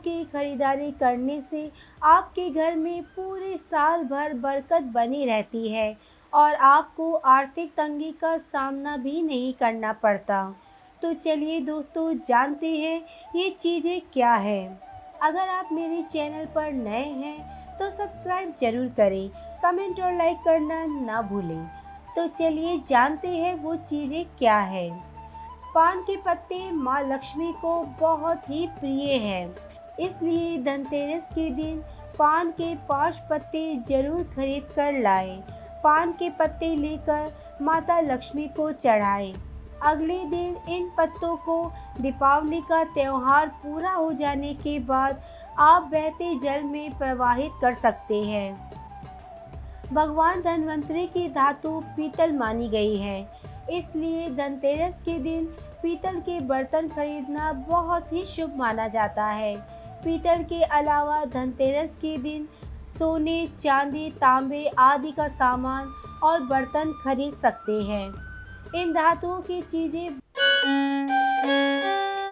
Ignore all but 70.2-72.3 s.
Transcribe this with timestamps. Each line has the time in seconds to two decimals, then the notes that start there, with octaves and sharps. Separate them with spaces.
70.36 C#5 F#6
70.65 C#4
71.09 G5
71.42 C#4 C#5
71.84 G4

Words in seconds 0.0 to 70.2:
की खरीदारी करने से आपके घर में पूरे साल भर बरकत बनी रहती है और आपको आर्थिक तंगी का सामना भी नहीं करना पड़ता। तो चलिए दोस्तों, जानते हैं ये चीज़ें क्या है। अगर आप मेरे चैनल पर नए हैं तो सब्सक्राइब ज़रूर करें कमेंट और लाइक करना ना भूलें। तो चलिए जानते हैं वो चीज़ें क्या है। पान के पत्ते माँ लक्ष्मी को बहुत ही प्रिय हैं। इसलिए धनतेरस के दिन पान के पाँच पत्ते ज़रूर खरीद कर लाएँ। पान के पत्ते लेकर माता लक्ष्मी को चढ़ाएँ। अगले दिन इन पत्तों को दीपावली का त्यौहार पूरा हो जाने के बाद आप बहते जल में प्रवाहित कर सकते हैं। भगवान धनवंतरी की धातु पीतल मानी गई है। इसलिए धनतेरस के दिन पीतल के बर्तन खरीदना बहुत ही शुभ माना जाता है। पीतल के अलावा धनतेरस के दिन सोने, चांदी, तांबे आदि का सामान और बर्तन खरीद सकते हैं। इन धातुओं की चीज़ें